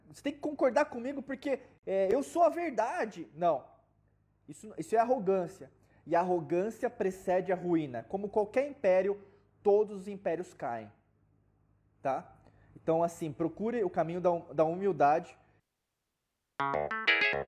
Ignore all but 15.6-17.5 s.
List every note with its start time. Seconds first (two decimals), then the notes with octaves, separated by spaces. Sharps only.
16.60 C#3
16.74 D2
16.91 A3
17.07 E4 G#4 A#4 B4 D5 F#5
17.21 G#4 C#5 E5
17.33 C#2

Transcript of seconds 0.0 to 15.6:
Você tem que concordar comigo porque é, eu sou a verdade. Não, isso, isso é arrogância. E a arrogância precede a ruína. Como qualquer império, todos os impérios caem, tá? Então, assim, procure o caminho da, humildade.